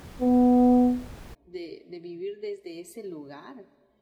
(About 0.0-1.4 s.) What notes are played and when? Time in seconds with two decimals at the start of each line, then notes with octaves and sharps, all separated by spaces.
0.21 B3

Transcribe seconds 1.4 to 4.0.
De, vivir desde ese lugar.